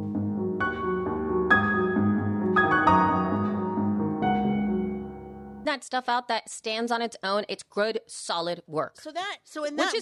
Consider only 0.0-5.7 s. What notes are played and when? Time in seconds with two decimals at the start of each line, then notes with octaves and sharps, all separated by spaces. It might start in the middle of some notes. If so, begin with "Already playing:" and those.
Already playing: G#2 D#3
0.15 G#2
0.37 F#3
0.60 D#2 C#6 F#6
0.83 F#3
1.06 D#2
1.29 F#3
1.51 G#2 D#6 G#6
1.74 F#3
1.96 G#2
2.18 G#2
2.41 F#3
2.56 D#6 G#6
2.64 D#3
2.71 C#6 F#6
2.86 F#2 A#5 D#6
3.09 F#2
3.32 G#2
3.55 F#3
3.77 G#2
3.99 D#3
4.22 C#2 F#5
4.45 C#2
4.67 F#3